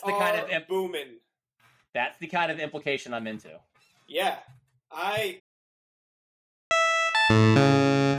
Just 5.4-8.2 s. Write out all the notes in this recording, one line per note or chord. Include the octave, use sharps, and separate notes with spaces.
E5
A5
A2
C#3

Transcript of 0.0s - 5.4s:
the kind of imp- booming. That's the kind of implication I'm into. Yeah, I